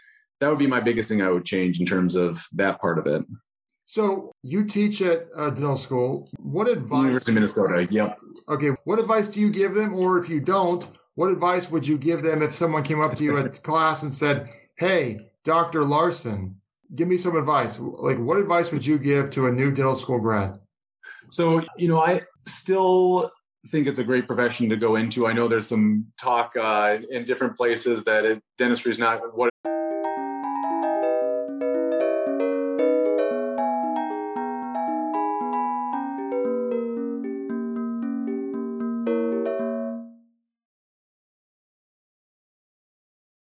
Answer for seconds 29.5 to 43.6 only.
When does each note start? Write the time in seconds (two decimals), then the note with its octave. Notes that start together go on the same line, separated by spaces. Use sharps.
29.65 E4 D#5 G5
29.91 G4
30.04 G5 A#5
30.17 C#4
30.43 C#4 G#5 B5
30.55 A#5
30.63 E5 G#5
30.70 E4
30.83 D#5 G5
30.96 G4
31.02 B4 D#5
31.22 C#4
31.48 C#4
31.61 B4 D#5
31.75 E4
31.92 D#5
32.00 G4 C#5 E5
32.27 C#4
32.40 A#4 C#5
32.52 C#4
32.78 D#4 B4 D#5
33.06 G#4
33.18 C#5 E5
33.31 B3
33.58 B3 E5 G#5
33.83 D#4
33.96 G5 A#5
34.10 G#4
34.36 B3 G5 A#5
34.63 B3
34.75 E5 G#5
34.88 D#4
35.14 G#4 G#5 B5
35.41 B3
35.53 G#5 B5
35.66 B3
35.93 C#4 G5 A#5
36.18 G4
36.32 B4
36.45 A#3
36.71 A#3 A#4
36.97 C#4
37.24 G4
37.50 A#3
37.76 A#3
38.02 C#4
38.28 G4
38.54 A#3
38.80 A#3
39.07 E4 A#4 C#5
39.32 G4
39.46 C#5 E5
39.59 A#3